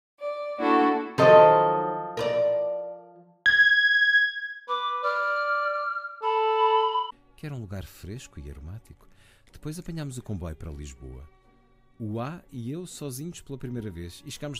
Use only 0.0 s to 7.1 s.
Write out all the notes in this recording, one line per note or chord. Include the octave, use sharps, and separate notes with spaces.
D5
A#3 D4 E4 F#4 A4
D#3 F3 F#3 A4 C5 D#5
A#4 B4 D5
G#6
B4 D6
D5 F6
A4 B5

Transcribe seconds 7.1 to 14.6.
que era um lugar fresco e aromático. Depois apanhámos o comboio para Lisboa. O A e eu sozinhos pela primeira vez e chegámos